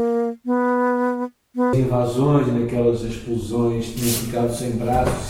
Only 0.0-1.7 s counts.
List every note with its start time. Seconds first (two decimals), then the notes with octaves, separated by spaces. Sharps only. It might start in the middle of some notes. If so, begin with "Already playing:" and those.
Already playing: A#3
0.46 B3
1.56 B3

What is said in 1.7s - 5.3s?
invasões, naquelas explosões, tinham ficado sem braços